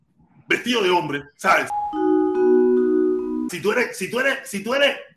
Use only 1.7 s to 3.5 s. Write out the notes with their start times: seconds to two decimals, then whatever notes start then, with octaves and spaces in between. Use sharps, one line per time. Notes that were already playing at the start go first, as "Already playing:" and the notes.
Already playing: G#5
1.93 D#4 F#4
2.35 B3 F#4
2.77 D#4 F#4
3.19 B3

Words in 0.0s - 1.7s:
vestido de hombre, ¿sabes?